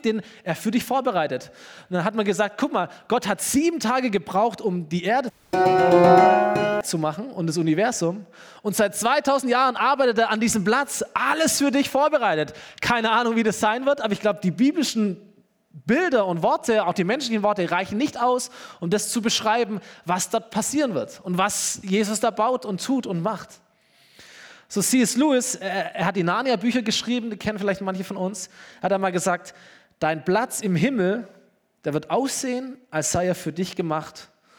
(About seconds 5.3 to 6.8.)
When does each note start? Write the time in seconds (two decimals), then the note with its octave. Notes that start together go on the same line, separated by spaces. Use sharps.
5.53 F#3 F#4
5.66 F#3 F#4
5.78 F3 F4
5.91 F3 F4
6.04 F#3 F#4
6.17 G#3 G#4
6.55 G#3 G#4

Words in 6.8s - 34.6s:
zu machen und das Universum. Und seit 2000 Jahren arbeitet er an diesem Platz, alles für dich vorbereitet. Keine Ahnung, wie das sein wird, aber ich glaube, die biblischen Bilder und Worte, auch die menschlichen Worte, reichen nicht aus, um das zu beschreiben, was dort passieren wird und was Jesus da baut und tut und macht. So C.S. Lewis, er, er hat die Narnia-Bücher geschrieben, die kennen vielleicht manche von uns, hat einmal gesagt, dein Platz im Himmel, der wird aussehen, als sei er für dich gemacht,